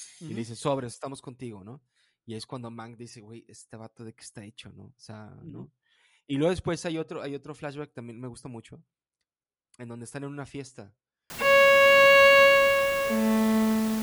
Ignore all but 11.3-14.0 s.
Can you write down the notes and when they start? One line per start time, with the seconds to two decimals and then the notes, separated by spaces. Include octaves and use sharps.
11.42 C#5
13.09 A3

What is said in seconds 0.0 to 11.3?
Y le dice, sobres, estamos contigo, ¿no? Y es cuando Mank dice, güey, este vato de qué está hecho, ¿no? O sea, ¿no? Y luego después hay otro, hay otro flashback también me gusta mucho, en donde están en una fiesta,